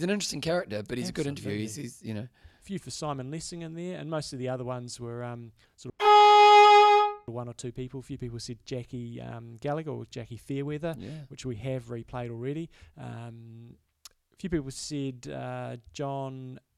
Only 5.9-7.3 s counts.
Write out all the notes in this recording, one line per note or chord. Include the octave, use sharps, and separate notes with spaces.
G#4